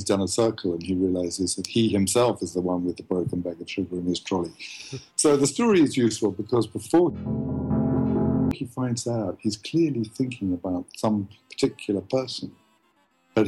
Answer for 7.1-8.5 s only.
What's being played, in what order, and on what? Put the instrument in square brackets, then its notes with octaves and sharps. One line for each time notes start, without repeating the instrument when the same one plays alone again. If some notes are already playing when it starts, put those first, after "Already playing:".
Already playing: [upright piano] E1
D2 C3
E1
D2 C3
F1
E2 C3